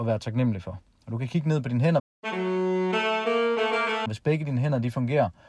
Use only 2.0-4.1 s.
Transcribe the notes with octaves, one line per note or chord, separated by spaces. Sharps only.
A3
F#3
A3
A#3
A3
A#3
A3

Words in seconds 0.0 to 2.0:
at være taknemmelig for? Og du kan kigge ned på dine hænder.